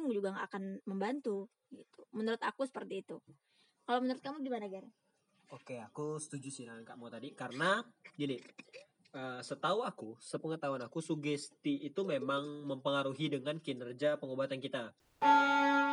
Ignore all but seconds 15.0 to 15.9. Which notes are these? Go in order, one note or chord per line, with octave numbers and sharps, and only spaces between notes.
C#4 A5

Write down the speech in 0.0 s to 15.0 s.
juga nggak akan membantu gitu menurut aku seperti itu kalau menurut kamu gimana Gar? Oke, aku setuju sih dengan kamu tadi karena gini, eh, setahu aku, sepengetahuan aku sugesti itu memang mempengaruhi dengan kinerja pengobatan kita.